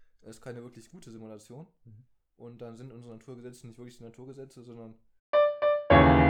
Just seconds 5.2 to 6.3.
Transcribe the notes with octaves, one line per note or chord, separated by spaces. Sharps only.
D5
D5
D#2 C#3 E3 C#5